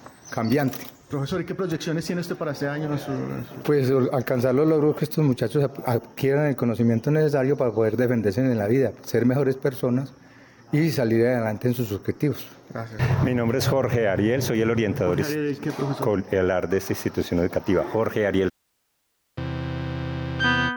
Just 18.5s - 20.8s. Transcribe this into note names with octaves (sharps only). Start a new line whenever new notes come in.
E2 C3
B3 G6